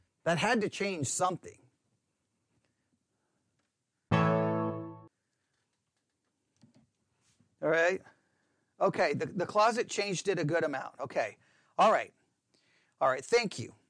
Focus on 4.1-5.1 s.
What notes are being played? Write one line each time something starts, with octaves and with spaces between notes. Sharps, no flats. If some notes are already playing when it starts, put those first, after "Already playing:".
A2 E3 A4 C#5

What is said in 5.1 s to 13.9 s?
All right. Okay, the, the closet changed it a good amount. Okay. All right. All right, thank you.